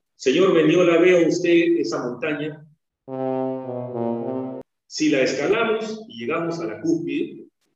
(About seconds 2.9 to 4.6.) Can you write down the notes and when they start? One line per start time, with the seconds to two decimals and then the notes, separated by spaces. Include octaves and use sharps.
3.08 C3
3.64 B2
3.93 A#2
4.21 C3